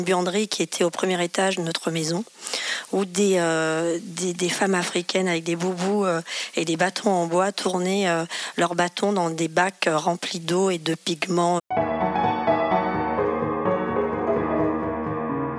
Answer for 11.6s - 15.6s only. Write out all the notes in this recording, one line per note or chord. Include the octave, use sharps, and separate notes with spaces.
F#5
D#2 E5 G#5
F#3 F#5 A5
G#5
D#2 F#5 A5
D#2 E5 G#5
F#3 F#5 A5
D#2
D#2 G#4 C5
D#2
F#3 A4 C#5
D#2
G#4 C5
D#2
F#4
E4 G#4
D#2
D#4
D#2 E4
D#2
D#2
C#3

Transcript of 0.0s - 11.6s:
buanderie qui était au premier étage de notre maison, où des, femmes africaines avec des boubous et des bâtons en bois tournaient leurs bâtons dans des bacs remplis d'eau et de pigments